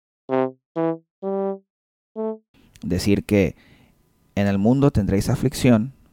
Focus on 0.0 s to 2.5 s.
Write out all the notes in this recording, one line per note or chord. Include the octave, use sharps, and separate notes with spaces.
C3
E3
G3
A3